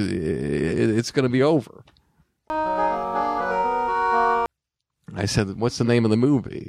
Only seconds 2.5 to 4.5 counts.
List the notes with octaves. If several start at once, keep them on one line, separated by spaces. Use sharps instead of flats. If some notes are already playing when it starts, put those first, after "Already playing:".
Already playing: D#4
F#3
G#4
A#3
D4 G#4
F#3 B4
A#4
B3
F#4
A#3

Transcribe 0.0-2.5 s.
it, it's going to be over.